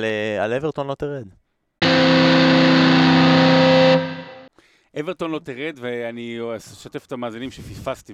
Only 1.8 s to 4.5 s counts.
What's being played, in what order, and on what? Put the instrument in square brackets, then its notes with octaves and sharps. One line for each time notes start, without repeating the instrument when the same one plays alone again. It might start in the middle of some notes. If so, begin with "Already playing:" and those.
[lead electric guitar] E3 C4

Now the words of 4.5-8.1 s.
אברטון לא תרד, ואני אשתף את המאזינים שפספסתי